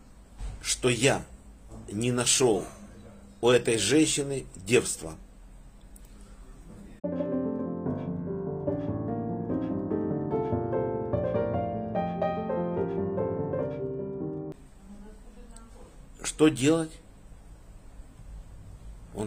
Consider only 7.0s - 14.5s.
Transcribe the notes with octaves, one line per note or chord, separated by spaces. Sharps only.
F2 D4
C4
D4
C3
C4
A3
C4
F3
G1
F2
G3
D3
A1 D4
A2
A#3
F3
A1 C4 D#4
G2
A3 D#4 G4
D3
C2 F4 A4
A#2
C2 A4 C5
A3
A#1 D5
C5
A2 A#4 D5
A#1 D5 F5
A3
F2 D#5 G5
C3
D#5 G5
A3
A4 C5
F3
A1 G4 A#4
G2
A1 A4 C5
D3
C5
C2 A#4 D5
C3
G3
D#3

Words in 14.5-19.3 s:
что делать? Он